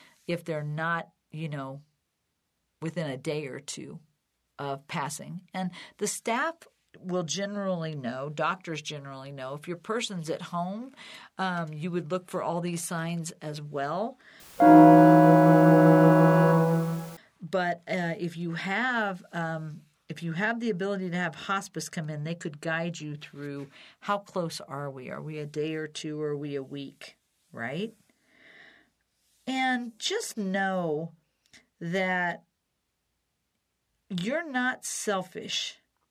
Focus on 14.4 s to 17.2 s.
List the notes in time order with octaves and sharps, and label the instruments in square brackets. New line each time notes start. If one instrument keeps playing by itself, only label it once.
[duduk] E3 [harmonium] F#3 B4 C#5 [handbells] D#4 F5